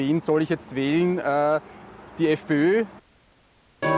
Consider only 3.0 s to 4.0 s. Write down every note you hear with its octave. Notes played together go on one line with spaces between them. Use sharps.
D#3 G3 E4 C#5